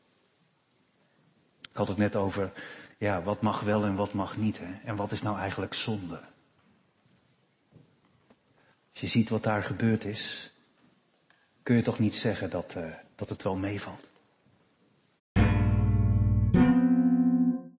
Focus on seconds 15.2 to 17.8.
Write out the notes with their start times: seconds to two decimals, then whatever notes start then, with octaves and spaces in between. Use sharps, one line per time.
15.36 A#1 G2 A3
16.54 F3 B3 C4